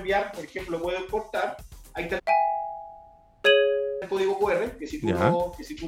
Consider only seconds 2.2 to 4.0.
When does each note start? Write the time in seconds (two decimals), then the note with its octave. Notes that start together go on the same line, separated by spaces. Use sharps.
2.27 E5 G5 G#5
3.44 G#4 C#5 G#6 D#7 F#7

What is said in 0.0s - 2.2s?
enviar, por ejemplo, lo puedo exportar. Ahí está